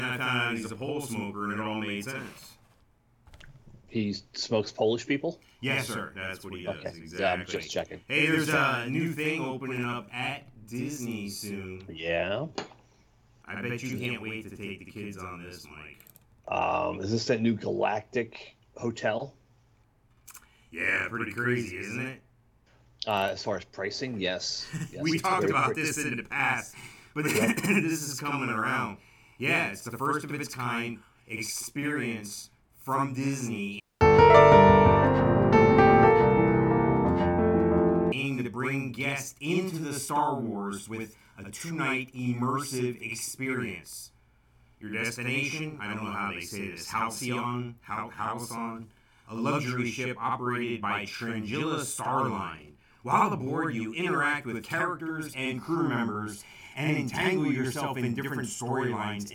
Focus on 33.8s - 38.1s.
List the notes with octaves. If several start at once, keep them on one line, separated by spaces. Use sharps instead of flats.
G1 A4
G1 A#4
E5
D3 D5
G2 A#4
G1
G1
C4
A#1
G3
A2 A4
C4
G4
A#1
A#3 A4
C2
E3
C3
A#3
C2
F2
F2
A3
E3
F2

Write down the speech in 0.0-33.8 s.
I found out he's a pole smoker, and it all made sense. He smokes Polish people. Yes, sir. That's what he does. Okay. Exactly. Yeah, I'm just checking. Hey, there's a new thing opening up at Disney soon. Yeah. I bet you can't wait to take the kids on this, Mike. Um, is this that new Galactic Hotel? Yeah, pretty crazy, isn't it? Uh, as far as pricing, yes. yes we talked about pretty. this in the past, but this is coming around. Yeah, it's the first of its kind experience from Disney